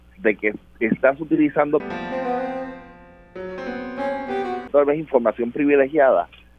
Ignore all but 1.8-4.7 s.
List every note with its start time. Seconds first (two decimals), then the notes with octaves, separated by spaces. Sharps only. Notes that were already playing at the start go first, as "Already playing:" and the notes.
Already playing: G3 A3 B3
1.90 F3
2.11 C4
2.25 B3
2.39 C4
3.36 F#3
3.58 C4
3.66 B3
3.98 C4 C#4
4.28 B3 G4
4.44 F#4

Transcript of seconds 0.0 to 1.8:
de que estás utilizando